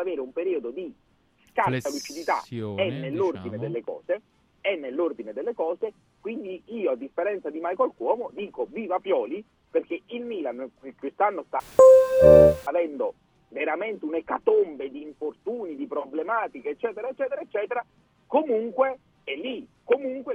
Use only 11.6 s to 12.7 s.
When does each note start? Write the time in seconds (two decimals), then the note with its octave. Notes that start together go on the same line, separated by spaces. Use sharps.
11.79 C5
12.21 D#2 D5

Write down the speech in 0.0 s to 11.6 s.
avere un periodo di scarsa lucidità. È nell'ordine diciamo. delle cose, è nell'ordine delle cose, quindi io a differenza di Michael Cuomo dico viva Pioli perché il Milan quest'anno sta